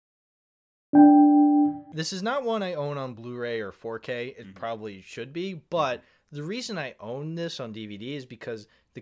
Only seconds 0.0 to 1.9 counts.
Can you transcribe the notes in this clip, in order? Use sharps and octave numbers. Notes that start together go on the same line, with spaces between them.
D4 G5